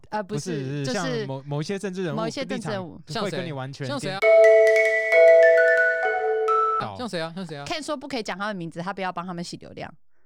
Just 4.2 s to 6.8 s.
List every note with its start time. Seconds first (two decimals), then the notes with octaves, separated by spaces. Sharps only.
4.22 A4 E5 C#7
4.44 B6
4.67 B6
4.76 C#7
4.85 B6
5.12 B4 E5 C#7
5.28 B6
5.43 A6
5.58 F#6
5.68 A6
5.77 F#6
6.03 A4 F#5
6.48 E6